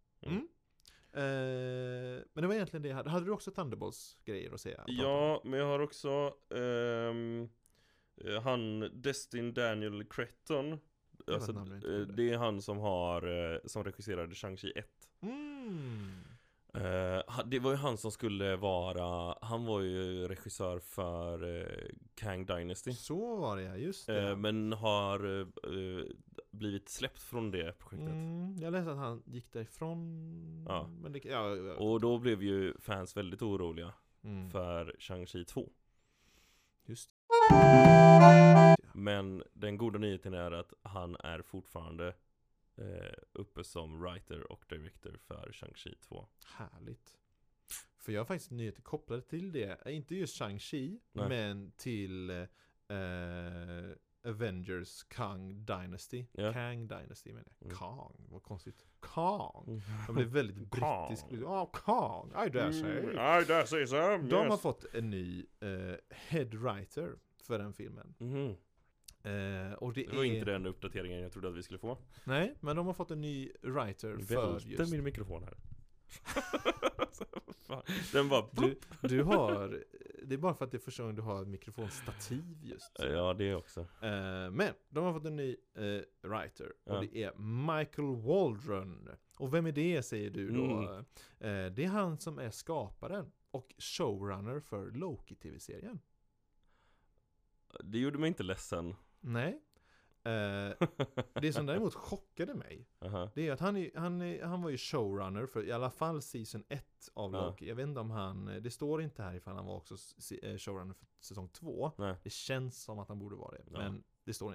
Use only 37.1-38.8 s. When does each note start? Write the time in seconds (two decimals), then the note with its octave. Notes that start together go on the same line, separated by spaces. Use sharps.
37.31 A#4
37.40 A4
37.50 D3 E4 G4
37.62 D3
37.73 C3
37.85 E3
38.19 D4 F4
38.55 E4 G4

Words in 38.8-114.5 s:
det ja. Men den goda nyheten är att han är fortfarande uppe som writer och director för Shang-Chi 2 Härligt. För jag har faktiskt nyheter kopplade till det. Eh, Inte just Shang-Chi, men till eh, Avengers Kang Dynasty. Ja. Kang Dynasty menar jag. Mm. Kang, vad konstigt. Kang. Mm. De blev väldigt brittisk. Ja, Kang. I dare say. I dare say so, De har yes. fått en ny eh, head writer för den filmen. Mhm. Eh, och det, Det var är... inte den uppdateringen jag trodde att vi skulle få Nej, men de har fått en ny writer för just... min mikrofon här. Den bara Du, du har... Det är bara för att det är första gången du har mikrofonstativ just. Ja det också Eh, men de har fått en ny eh, writer och Ja. det är Michael Waldron. Och vem är det säger du då? Mm. Eh, det är han som är skaparen och showrunner för Loki-tv-serien. Det gjorde mig inte ledsen Nej. Eh, det som däremot chockade mig Aha. Det är att han, är, han, är, han var ju showrunner för i alla fall season 1 av. Loki Jag vet inte om han, det står inte här ifall han var också eh, showrunner för säsong 2 Nej. Det känns som att han borde vara det, men det står